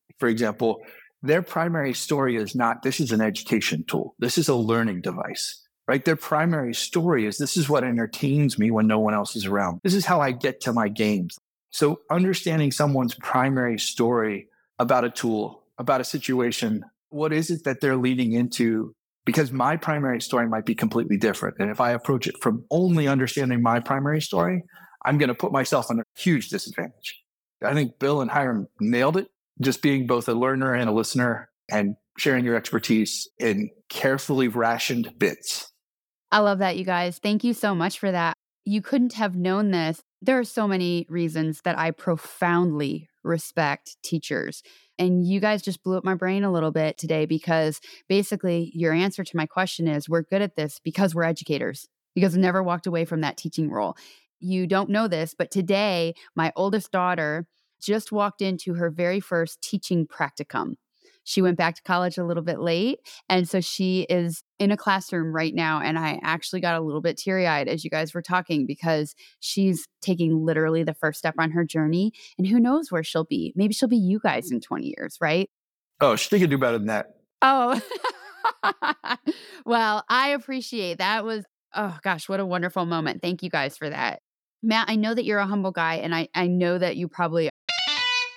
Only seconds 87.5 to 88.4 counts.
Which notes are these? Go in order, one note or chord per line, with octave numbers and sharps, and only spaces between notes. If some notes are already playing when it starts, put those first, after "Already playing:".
F5
F#5
D4
B4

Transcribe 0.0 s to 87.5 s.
for example. their primary story is not this is an education tool. This is a learning device right? Their primary story is this is what entertains me when no one else is around. This is how I get to my games. So understanding someone's primary story about a tool, about a situation, what is it that they're leading into? Because my primary story might be completely different. And if I approach it from only understanding my primary story, I'm going to put myself in a huge disadvantage. I think Bill and Hiram nailed it. Just being both a learner and a listener and sharing your expertise in carefully rationed bits I love that, you guys. Thank you so much for that. You couldn't have known this. There are so many reasons that I profoundly respect teachers. And you guys just blew up my brain a little bit today because basically your answer to my question is we're good at this because we're educators, because we never walked away from that teaching role. You don't know this, but today my oldest daughter just walked into her very first teaching practicum. She went back to college a little bit late. And so she is in a classroom right now. And I actually got a little bit teary eyed as you guys were talking because she's taking literally the first step on her journey. And who knows where she'll be? Maybe she'll be you guys in 20 years, right? Oh, she could do better than that. Oh, well, I appreciate that. Was oh gosh, what a wonderful moment. Thank you guys for that. Matt, I know that you're a humble guy, and I, I know that you probably